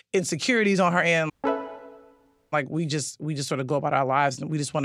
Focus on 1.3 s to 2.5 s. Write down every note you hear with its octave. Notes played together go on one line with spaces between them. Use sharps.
C#4 A4 B4 E5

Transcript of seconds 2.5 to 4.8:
Like we just we just sort of go about our lives and we just want